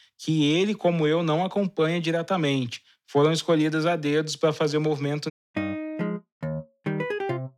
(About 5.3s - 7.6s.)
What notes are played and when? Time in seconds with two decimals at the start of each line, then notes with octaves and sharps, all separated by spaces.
5.56 G2 D#4
5.99 F3 G#3
6.43 D#2
6.86 D#3 G3
7.00 B4
7.10 G#4
7.20 G4
7.29 C3 F4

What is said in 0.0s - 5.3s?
que ele, como eu, não acompanha diretamente, foram escolhidas a dedos para fazer o movimento